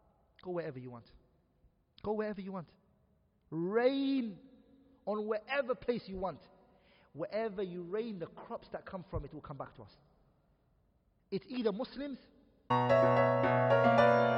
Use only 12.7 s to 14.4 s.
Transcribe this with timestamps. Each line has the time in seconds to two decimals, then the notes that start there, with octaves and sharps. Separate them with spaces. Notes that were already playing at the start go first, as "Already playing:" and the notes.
Already playing: B2 A#5 C#6
12.89 C#5 E5
13.03 B2
13.16 C#5 E5
13.43 B2
13.70 A#4 C#5
13.84 A#3
13.98 B4 D5